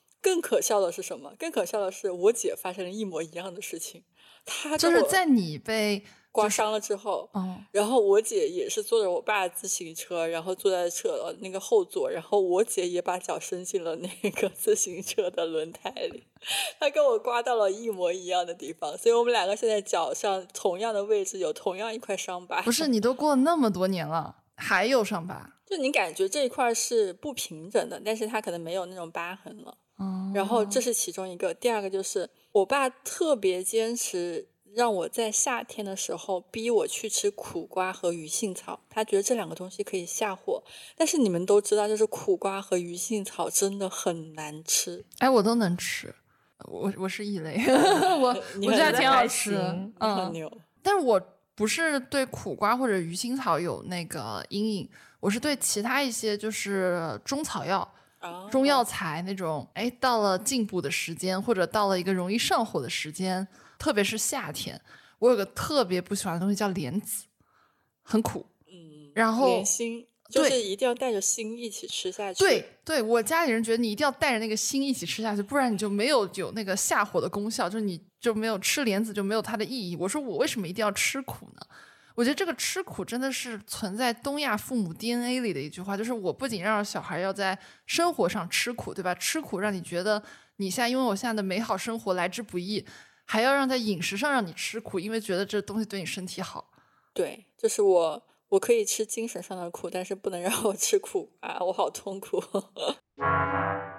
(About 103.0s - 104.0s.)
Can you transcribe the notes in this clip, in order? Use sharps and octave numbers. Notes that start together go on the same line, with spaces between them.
F#2 C#3 E3 C#4
G2 E3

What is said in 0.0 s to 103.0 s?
更可笑的是什么？更可笑的是我姐发生了一模一样的事情。她就是在你被刮伤了之后，然后我姐也是坐着我爸自行车，然后坐在车那个后座，然后我姐也把脚伸进了那个自行车的轮胎里，她跟我刮到了一模一样的地方，所以我们两个现在脚上同样的位置有同样一块伤疤。不是你都过了那么多年了，还有伤疤，就你感觉这一块是不平整的，但是它可能没有那种疤痕了。然后这是其中一个，第二个就是我爸特别坚持让我在夏天的时候逼我去吃苦瓜和鱼腥草，他觉得这两个东西可以下火。但是你们都知道，就是苦瓜和鱼腥草真的很难吃。哎，我都能吃，我我是异类，我我觉得挺好吃，嗯，牛。但是我不是对苦瓜或者鱼腥草有那个阴影，我是对其他一些就是中草药。中药材那种，哎，到了进补的时间，或者到了一个容易上火的时间，特别是夏天，我有个特别不喜欢的东西叫莲子，很苦。嗯，然后莲心就是一定要带着心一起吃下去。对，对我家里人觉得你一定要带着那个心一起吃下去，不然你就没有有那个下火的功效，就是你就没有吃莲子就没有它的意义。我说我为什么一定要吃苦呢？我觉得这个吃苦真的是存在东亚父母 DNA 里的一句话，就是我不仅让小孩要在生活上吃苦，对吧？吃苦让你觉得你现在拥有现在的美好生活来之不易，还要让在饮食上让你吃苦，因为觉得这东西对你身体好。对，就是我我可以吃精神上的苦，但是不能让我吃苦啊，我好痛苦。